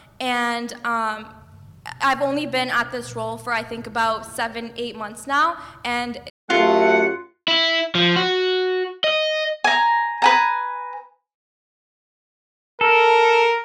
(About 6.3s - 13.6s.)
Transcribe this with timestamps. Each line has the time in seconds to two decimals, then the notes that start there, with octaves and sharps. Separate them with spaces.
6.50 F#2 A3 F4 G4 F#5
7.48 E4
7.95 F3
8.16 F#4
9.04 D#5
9.64 G#5 A#5
10.22 B4 G#5 A#5
12.81 A4 A#4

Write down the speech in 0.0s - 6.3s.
and um, I've only been at this role for I think about seven, eight months now, and